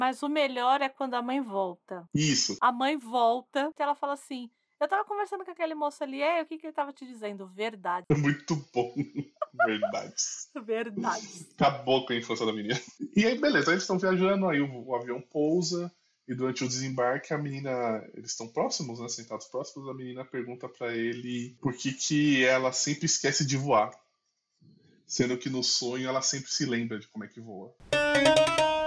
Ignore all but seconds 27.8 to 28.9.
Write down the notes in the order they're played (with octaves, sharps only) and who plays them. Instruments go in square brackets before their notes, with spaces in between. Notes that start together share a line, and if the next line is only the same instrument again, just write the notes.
[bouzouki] D4
C#4
D#4
D#4
E4
D#4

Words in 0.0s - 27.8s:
Mas o melhor é quando a mãe volta. Isso. A mãe volta e ela fala assim: Eu tava conversando com aquele moço ali, é, o que, que ele tava te dizendo? Verdade. Muito bom. Verdade. Verdade. Acabou com a infância da menina. E aí, beleza, eles estão viajando, aí o, o avião pousa. E durante o desembarque, a menina. Eles estão próximos, né? Sentados próximos. A menina pergunta pra ele por que, que ela sempre esquece de voar. Sendo que no sonho ela sempre se lembra de como é que voa.